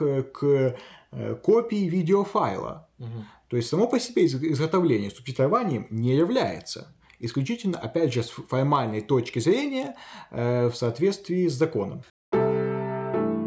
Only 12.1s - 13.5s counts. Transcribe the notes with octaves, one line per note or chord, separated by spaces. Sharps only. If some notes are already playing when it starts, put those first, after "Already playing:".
C2 C3 G3 A4
G2 E3 A3 A4